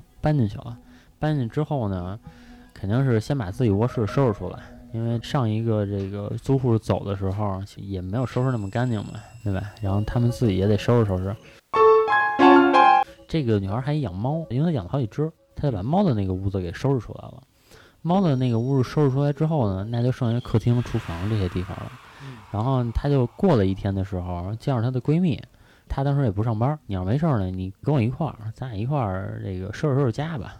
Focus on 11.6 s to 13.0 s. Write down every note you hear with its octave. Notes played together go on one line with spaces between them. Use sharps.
A4 A5 C#6
G#5 C6 G#6
C#4 F4 C#5 F#5 A5
F6
C5 G5 G#5 C6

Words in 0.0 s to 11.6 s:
搬进去了。搬进去之后呢，肯定是先把自己卧室收拾出来，因为上一个这个租户走的时候也没有收拾那么干净嘛，对吧？然后他们自己也得收拾收拾。